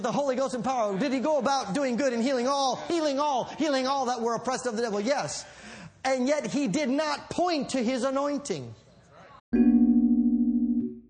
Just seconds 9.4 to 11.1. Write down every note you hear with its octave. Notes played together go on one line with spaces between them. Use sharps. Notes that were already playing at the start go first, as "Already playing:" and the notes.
G#1 A#3 B3 D4 F#4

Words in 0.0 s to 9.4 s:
the Holy Ghost and power? Did he go about doing good and healing all, healing all, healing all that were oppressed of the devil? Yes. And yet he did not point to his anointing.